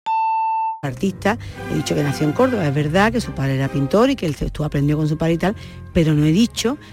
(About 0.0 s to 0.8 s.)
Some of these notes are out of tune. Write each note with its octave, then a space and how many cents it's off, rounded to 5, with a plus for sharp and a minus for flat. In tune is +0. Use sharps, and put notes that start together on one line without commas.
A5 +20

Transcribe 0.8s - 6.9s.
artistas. He dicho que nació en Córdoba, es verdad que su padre era pintor y que él estuvo aprendió con su padre y tal, pero no he dicho